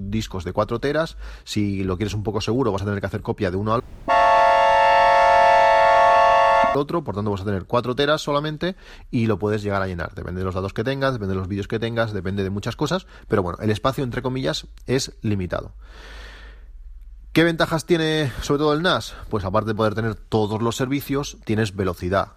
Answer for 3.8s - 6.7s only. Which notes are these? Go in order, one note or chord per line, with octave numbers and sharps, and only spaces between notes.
C#5 E5 F5 A5 A#5 C#6